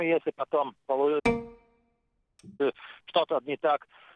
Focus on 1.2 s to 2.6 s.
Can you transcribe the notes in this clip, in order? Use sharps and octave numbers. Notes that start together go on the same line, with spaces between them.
A#3